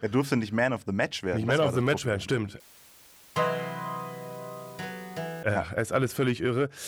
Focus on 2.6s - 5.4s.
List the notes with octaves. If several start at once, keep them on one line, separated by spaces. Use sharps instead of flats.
C3 E3 F#3 B4 D#5 C6
F#3 B3
E3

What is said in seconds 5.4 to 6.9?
Ja. Er ist alles völlig irre.